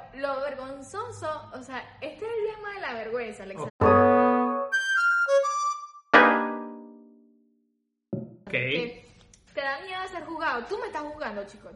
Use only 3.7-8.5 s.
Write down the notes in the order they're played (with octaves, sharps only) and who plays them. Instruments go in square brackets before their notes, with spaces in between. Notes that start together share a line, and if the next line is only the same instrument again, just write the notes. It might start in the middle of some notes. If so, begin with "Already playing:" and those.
[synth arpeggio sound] G2 G#3 [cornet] B3 [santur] A4 C#5 D#6
[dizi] G6
F6
C#5
D6
[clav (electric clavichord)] A#3 D4 D#4 G4 B4 G#5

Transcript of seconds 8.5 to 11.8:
Ok. Que te da miedo ser juzgado. Tú me estás juzgando, chico.